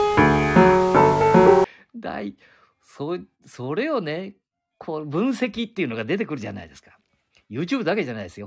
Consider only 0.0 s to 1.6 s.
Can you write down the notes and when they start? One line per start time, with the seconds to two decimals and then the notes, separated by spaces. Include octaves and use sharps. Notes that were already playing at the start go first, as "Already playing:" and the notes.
Already playing: G#4
0.17 D2
0.56 F#3
0.95 G1 A4
1.21 A4
1.34 F#3
1.46 G4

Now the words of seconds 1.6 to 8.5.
大、そ、それをね、こう、分析っていうのが出てくるじゃないですか。YouTube だけじゃないですよ。